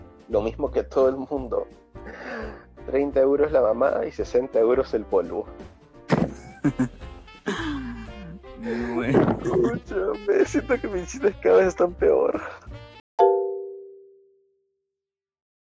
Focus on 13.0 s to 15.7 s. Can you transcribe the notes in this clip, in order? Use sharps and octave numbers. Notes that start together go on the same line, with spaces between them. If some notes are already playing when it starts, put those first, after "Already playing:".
G4 A#4 B4 F5 A5